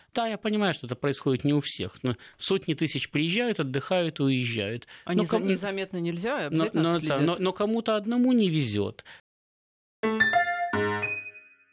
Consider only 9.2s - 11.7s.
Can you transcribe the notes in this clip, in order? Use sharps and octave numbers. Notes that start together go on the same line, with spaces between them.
A3
A6
F5
G#2
D#7